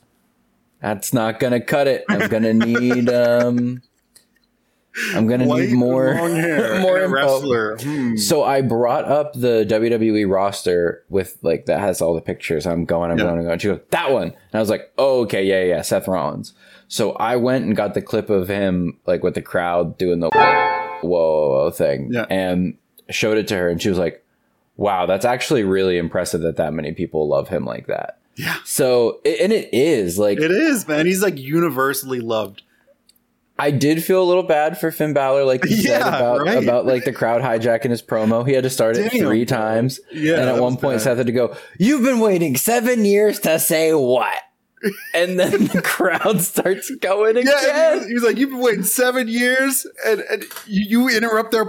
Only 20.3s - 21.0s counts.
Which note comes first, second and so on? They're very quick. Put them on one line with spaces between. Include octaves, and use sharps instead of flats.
A5 A4 G#5 F#5 C5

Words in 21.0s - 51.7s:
whoa, whoa, whoa thing Yeah. and showed it to her. And she was like, wow, that's actually really impressive that that many people love him like that. Yeah. So, and it is like, It is, man. He's like universally loved. I did feel a little bad for Finn Balor, like you said about right. about like the crowd hijacking his promo. He had to start it Damn, three times, Yeah, and at one point bad. Seth had to go, "You've been waiting seven years to say what?" and then the crowd starts going Yeah, again. and he was like, "You've been waiting seven years, and, and you, you interrupt their